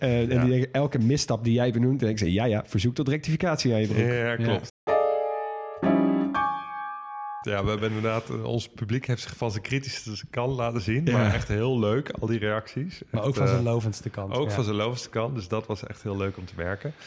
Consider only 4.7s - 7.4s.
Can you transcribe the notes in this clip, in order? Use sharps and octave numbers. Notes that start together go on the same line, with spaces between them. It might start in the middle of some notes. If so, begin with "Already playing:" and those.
G#4 A4 D5 D#5 F5
F3 G3 C#4 D#4 E4
G#5 C#6 D6 G6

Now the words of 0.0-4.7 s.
Eh, En die denken, elke misstap die jij benoemt... en ik zeg, ja, ja, verzoek tot rectificatie aan je broek. Ja, klopt.